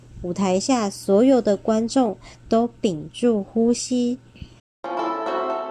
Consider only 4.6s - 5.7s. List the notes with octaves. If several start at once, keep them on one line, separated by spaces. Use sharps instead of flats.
F3 C#4
E4 A4
C4 F#4 E5
A4